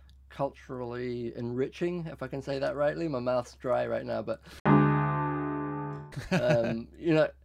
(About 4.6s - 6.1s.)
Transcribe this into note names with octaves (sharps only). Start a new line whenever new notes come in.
D2 G#3 D4 G#5 A#5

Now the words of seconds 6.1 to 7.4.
um, you know